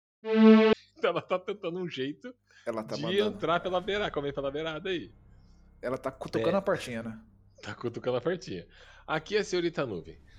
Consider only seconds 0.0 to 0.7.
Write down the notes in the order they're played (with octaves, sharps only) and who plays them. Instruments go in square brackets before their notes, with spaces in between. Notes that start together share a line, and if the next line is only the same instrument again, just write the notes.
[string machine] A3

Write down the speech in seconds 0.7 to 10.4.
então ela tá tentando um jeito Ela tá de mandando. entrar pela beirada, comer pela beirada aí. Ela tá cutucando É. a portinha, né? Tá cutucando a portinha. Aqui é a senhorita Nuvem.